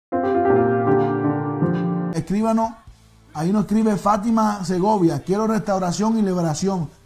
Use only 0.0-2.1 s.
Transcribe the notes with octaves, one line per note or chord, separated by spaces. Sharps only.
C4 F4
G4
F4
A#2 G4
F4
D3 G4
D3
F3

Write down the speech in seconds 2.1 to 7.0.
Escríbanos. Ahí nos escribe Fátima Segovia. Quiero restauración y liberación.